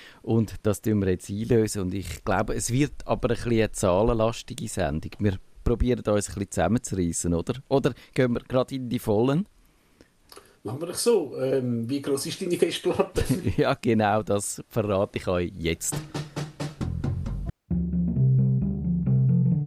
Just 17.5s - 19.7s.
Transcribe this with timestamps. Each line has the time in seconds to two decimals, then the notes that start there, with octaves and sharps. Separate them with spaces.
17.71 D2 F3
17.93 F3
18.08 A#3
18.16 C3 G3
18.38 G3
18.61 D2 G3
18.84 F3
19.06 C3 G3
19.29 F3
19.45 F3
19.51 D3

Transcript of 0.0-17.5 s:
Und das tun wir jetzt einlösen. Und ich glaube, es wird aber ein bisschen eine zahlenlastige Sendung. Wir probieren uns ein bisschen zusammenzureißen, oder? Oder gehen wir gerade in die Vollen? Machen wir doch so. Ähm, wie groß ist deine Festplatte? ja, genau, das verrate ich euch jetzt.